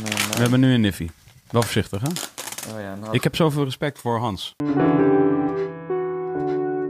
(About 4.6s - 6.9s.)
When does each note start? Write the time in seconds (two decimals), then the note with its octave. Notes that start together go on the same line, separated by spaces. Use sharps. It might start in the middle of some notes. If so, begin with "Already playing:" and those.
Already playing: D3
4.69 C#3
4.77 E3 F#4
4.84 D3
4.98 E3 G4
5.90 F#4
6.35 D3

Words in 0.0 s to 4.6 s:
eh, We hebben nu een niffy. Wel voorzichtig, hè? Oh ja, nou... Ik heb zoveel respect voor Hans.